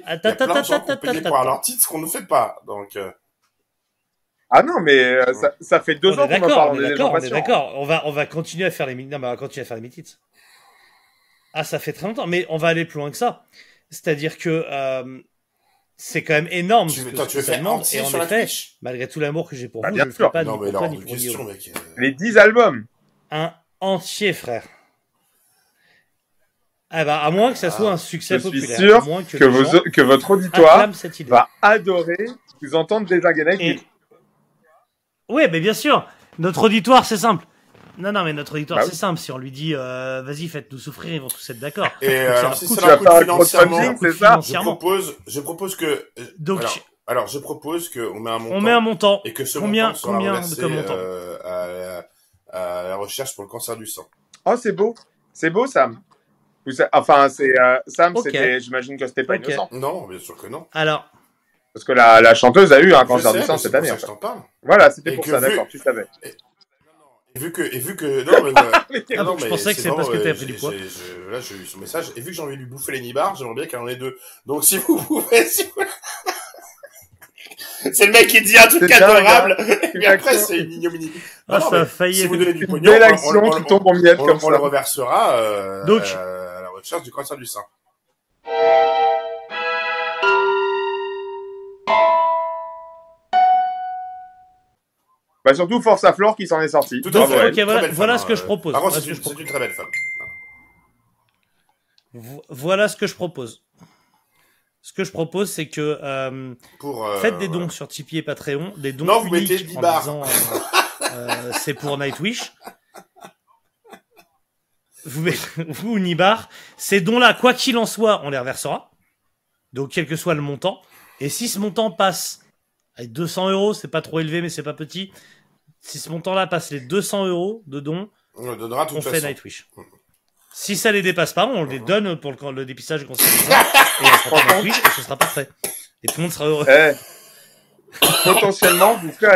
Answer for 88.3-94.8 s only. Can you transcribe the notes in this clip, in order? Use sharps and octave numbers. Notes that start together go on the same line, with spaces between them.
A#4 E5 G5
B4 E5 G#5
G4 A#5 B5 F6
E5 A5 B5 C6
F#5